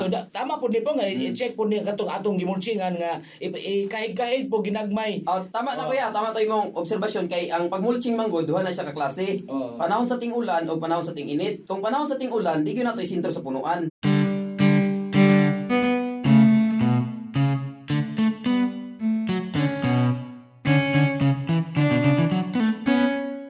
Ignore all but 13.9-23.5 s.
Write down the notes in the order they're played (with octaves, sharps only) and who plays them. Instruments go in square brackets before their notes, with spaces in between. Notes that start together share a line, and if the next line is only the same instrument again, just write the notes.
[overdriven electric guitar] D3 [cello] G3
[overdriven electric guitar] D3 [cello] G3
[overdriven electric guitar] D3 [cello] G3
[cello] B3
[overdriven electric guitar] C#3 [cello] A3
[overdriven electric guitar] B2
C#3
[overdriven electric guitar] D3 [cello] A3
[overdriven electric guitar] A3
[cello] G3 [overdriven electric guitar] B3
[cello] A3
[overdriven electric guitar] F#3
[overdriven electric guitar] D3 [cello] C#4
[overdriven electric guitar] B2
[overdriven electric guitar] D3 [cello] C#4
[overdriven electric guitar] D3
C#3
E3
[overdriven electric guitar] D3 [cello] D4
[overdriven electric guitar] B2
C#3
E3
F#3
B3
A3
[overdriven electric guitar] B3 [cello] C#4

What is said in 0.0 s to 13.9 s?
so da, tama po ni po nga i-check po ni katong atong gimulchingan nga i- ikahig-kahig po ginagmay Oh, tama na kuya, tama to imong obserbasyon kay ang pagmulching man good duha na siya ka klase. Oo. Panahon sa ting ulan o panahon sa ting init. Kung panahon sa ting ulan, di gyud nato isentro sa punuan.